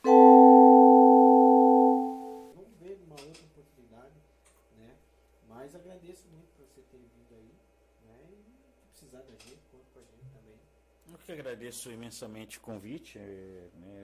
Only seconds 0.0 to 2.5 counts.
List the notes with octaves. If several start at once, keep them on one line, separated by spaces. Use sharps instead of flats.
C4 A4 B4 F#5 G5 A5